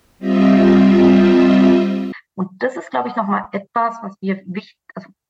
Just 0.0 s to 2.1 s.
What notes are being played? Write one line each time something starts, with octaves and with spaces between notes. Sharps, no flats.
G3 C4 F4 D#5 E5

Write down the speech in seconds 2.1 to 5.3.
und das ist, glaube ich, nochmal etwas, was wir wichtig, also